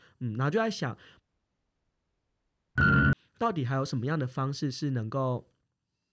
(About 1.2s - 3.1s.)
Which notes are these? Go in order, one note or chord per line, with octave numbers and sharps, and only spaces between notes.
F1 C#2 F#2 F6 F#6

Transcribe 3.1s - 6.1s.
到底还有什么样的方式是能够。